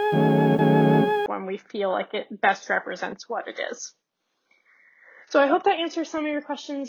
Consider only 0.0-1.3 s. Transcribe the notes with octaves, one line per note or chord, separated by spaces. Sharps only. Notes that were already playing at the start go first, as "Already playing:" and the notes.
Already playing: G#4 G#5
D#3 F#3 A3 C#4
D#3 F#3 A3 C#4 G#4 G#5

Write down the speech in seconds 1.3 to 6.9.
one we feel like it best represents what it is. So I hope that answers some of your questions